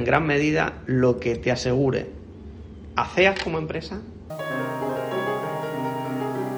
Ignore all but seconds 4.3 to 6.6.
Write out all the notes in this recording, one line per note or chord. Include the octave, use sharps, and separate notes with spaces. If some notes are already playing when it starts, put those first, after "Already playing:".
Already playing: D#3 D#5
C#5
C3 C5
A#4
C3 G#4
C5
A#4
G3 C#5
G#4
D#3 A#4
A#4
C3
A#4
C3 A#4
G#4
G3 G4